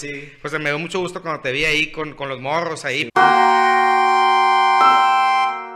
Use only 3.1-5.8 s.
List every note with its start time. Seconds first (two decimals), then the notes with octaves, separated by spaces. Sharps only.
3.16 A#3 F#4 A#4 G5 C6
4.81 E6